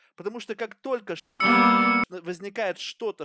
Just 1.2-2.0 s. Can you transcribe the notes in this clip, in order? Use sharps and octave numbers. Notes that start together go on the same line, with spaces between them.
G3 A#3 B3 E6 C#7